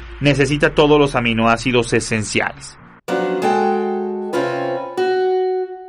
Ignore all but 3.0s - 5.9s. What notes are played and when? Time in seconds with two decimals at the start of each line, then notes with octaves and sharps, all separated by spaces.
3.08 F3 F#3 B3 C#4 D4
3.42 G#3 F#4 A4 G5
4.33 C3 C4 C#4 F4 B4
4.97 F#4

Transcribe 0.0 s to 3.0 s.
necesita todos los aminoácidos esenciales,